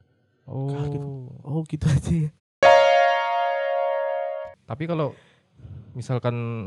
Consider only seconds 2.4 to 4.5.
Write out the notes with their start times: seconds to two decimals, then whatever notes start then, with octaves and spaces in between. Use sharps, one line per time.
2.63 C#5 D#5 F5 A#5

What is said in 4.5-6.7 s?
Tapi kalau misalkan